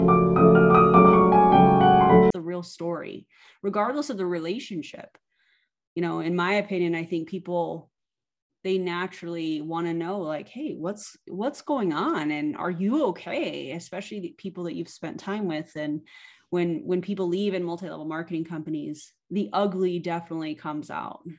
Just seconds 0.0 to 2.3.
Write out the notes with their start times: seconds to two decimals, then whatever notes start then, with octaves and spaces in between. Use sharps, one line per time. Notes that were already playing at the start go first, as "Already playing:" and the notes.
Already playing: F#2 C#3 F3 A3
0.08 D6
0.36 F#2 C#3 F3 A3 D#6
0.55 F6
0.70 D6
0.75 D#6
0.94 C#2 C#3 F#3 A3 D6
1.05 D6
1.13 C#6
1.32 G#5
1.52 C#2 C#3 F#3 A3 G5
1.81 F#5
2.01 C6
2.09 D3 F#3 A3 B5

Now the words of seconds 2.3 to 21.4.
the real story, regardless of the relationship. You know, in my opinion, I think people they naturally want to know like hey what's what's going on and are you okay especially the people that you've spent time with and when when people leave in multi-level marketing companies the ugly definitely comes out